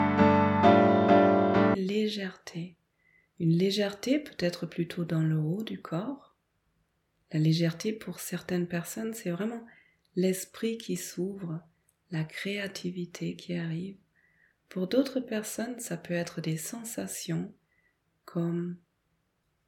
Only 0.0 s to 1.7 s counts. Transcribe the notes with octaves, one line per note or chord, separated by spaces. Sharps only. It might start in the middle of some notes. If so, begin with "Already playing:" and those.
Already playing: G2 D3 A3 D4
G2 D3 A3 D4
A2 G3 D4 F4
A2 G3 D4 F4
A2 G3 D4